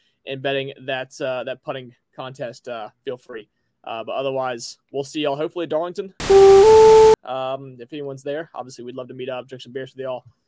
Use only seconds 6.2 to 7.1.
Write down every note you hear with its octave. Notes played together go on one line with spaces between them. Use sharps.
G4
A4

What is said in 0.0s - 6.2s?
in betting that uh, that putting contest, uh, feel free. Uh, but otherwise, we'll see y'all hopefully at Darlington.